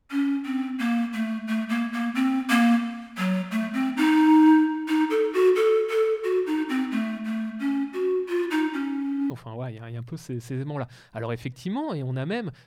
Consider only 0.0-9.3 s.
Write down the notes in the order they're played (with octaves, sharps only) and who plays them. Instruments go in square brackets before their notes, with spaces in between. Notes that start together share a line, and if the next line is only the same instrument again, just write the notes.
[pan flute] C#4
C4
A#3
A3
A3
A#3
A#3
C4
A#3
F#3
A3
C4
D#4
D#4
A4
F#4
A4
A4
F#4
D#4
C4
A3
A3
C#4
F#4
F4
D#4
C#4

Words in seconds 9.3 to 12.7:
Enfin, ouais, il y, a- il y a un peu ces, éléments-là. Alors effectivement, et on a même